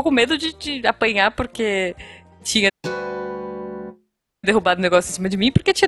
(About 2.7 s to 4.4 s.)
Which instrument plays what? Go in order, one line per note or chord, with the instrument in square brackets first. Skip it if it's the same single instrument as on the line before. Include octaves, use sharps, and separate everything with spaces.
[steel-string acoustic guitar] D2 G3 F#4 B4 G#5